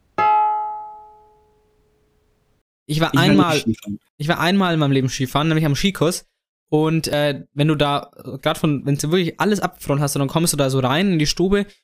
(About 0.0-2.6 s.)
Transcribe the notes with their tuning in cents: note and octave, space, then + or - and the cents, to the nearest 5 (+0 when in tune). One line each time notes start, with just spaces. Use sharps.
G#4 +40 E5 +40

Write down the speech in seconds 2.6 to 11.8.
Ich war Ich einmal, ich war einmal in meinem Leben Skifahren, nämlich am Skikurs. Und äh, wenn du da, gerade von, wenn du wirklich alles abgefroren hast, und dann kommst du da so rein in die Stube